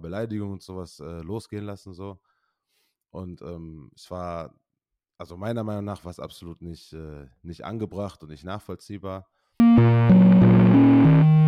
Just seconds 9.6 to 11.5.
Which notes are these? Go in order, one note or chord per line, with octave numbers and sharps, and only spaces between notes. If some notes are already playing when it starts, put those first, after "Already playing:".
Already playing: A#3
A#2
F#3
A#2
C#4
D#3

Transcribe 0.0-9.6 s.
Beleidigungen und sowas äh, losgehen lassen so. Und ähm, es war also meiner Meinung nach war es absolut nicht, nicht angebracht und nicht nachvollziehbar.